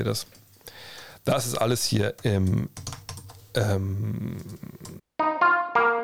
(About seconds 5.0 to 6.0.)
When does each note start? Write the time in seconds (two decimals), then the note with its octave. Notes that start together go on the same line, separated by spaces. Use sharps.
5.19 D#4
5.41 F4
5.75 A#3